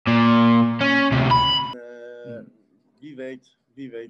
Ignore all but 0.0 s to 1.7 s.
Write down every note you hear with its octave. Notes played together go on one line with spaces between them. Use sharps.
A#2
C#4
D2 C3
B5